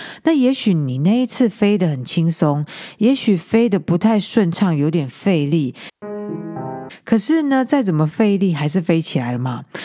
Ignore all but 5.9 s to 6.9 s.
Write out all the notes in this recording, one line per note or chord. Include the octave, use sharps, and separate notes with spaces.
G#3
E3
C3